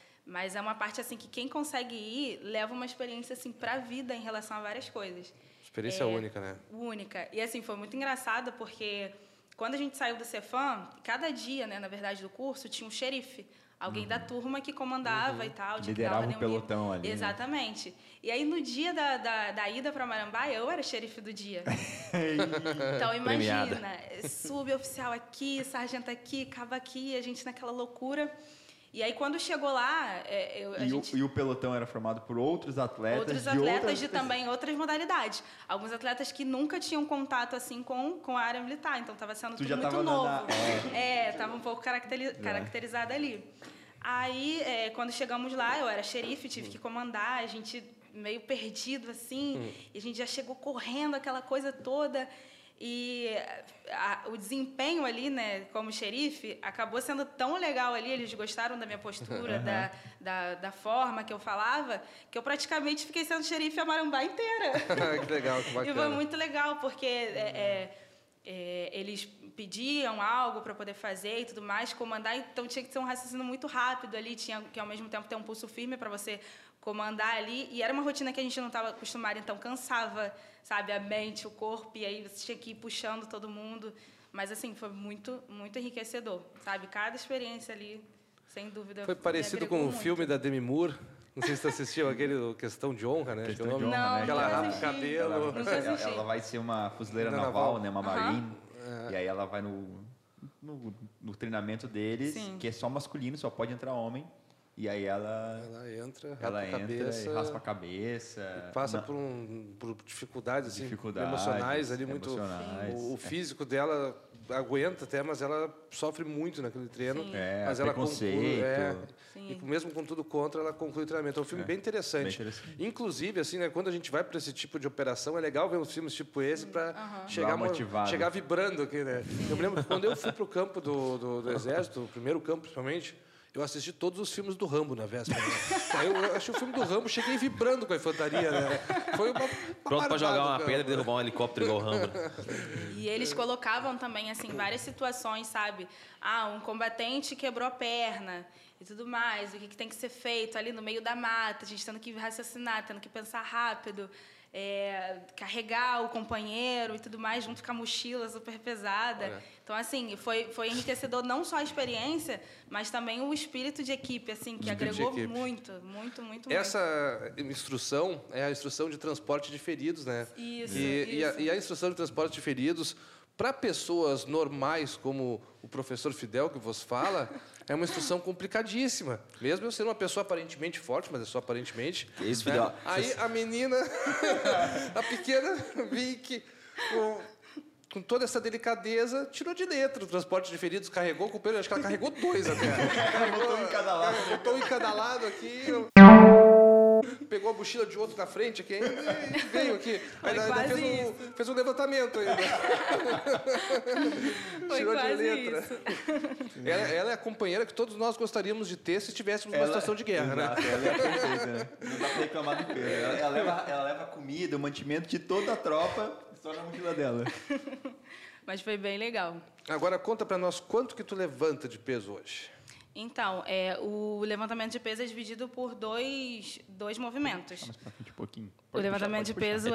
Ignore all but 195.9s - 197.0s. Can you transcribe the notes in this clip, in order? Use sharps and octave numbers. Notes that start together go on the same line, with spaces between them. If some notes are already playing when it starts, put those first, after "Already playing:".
G3
A3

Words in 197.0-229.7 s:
pegou a mochila de outro na frente aqui ainda e veio aqui. Foi Ainda- ainda fez, um, fez um levantamento ainda. Foi Tirou de letra. isso. Ela, ela é a companheira que todos nós gostaríamos de ter se estivéssemos numa situação de guerra, né? Exato, ela é perfeita, né? Não dá pra reclamar do peso. Ela, ela leva, ela leva comida, o mantimento de toda a tropa só na mochila dela. Mas foi bem legal. Agora conta pra nós quanto que tu levanta de peso hoje. Então, é, o levantamento de peso é dividido por dois, dois movimentos. Pra frente um pouquinho. O levantamento puxar, de peso.